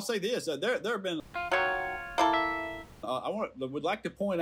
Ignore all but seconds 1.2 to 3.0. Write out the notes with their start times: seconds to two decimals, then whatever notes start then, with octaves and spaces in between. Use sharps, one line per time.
1.35 F4
1.52 D#3 F#3 F4 C#5
2.18 A#3 E4 A4
2.34 E5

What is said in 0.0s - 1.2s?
say this: uh, there, there have been.